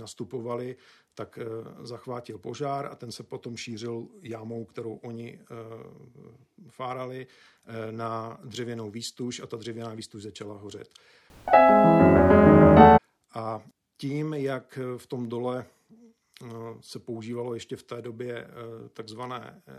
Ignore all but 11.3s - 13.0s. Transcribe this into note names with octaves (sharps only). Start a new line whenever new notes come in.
F#5
C4 E5 G#5
G#3
E3
F#2
E2
G#3
D#3
E2
A3 F#5 A5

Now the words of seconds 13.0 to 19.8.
A tím, jak v tom dole se používalo ještě v té době takzvané